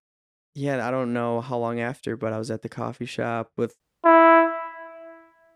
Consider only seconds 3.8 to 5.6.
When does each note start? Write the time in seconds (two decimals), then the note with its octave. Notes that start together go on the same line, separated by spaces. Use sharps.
4.05 E4